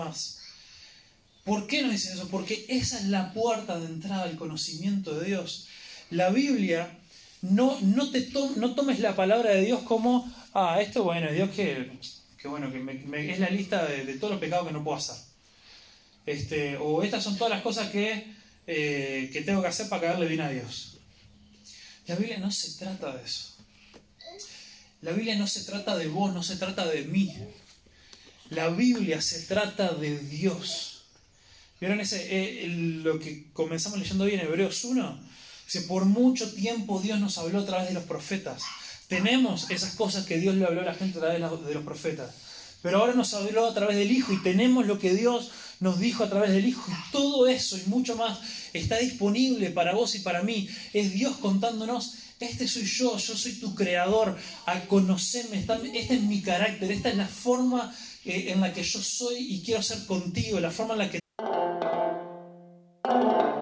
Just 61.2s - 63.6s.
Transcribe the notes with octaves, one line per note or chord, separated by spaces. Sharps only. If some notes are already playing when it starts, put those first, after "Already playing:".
A3
G3
F3
E3
F3
C4
B3
A3
F3
D3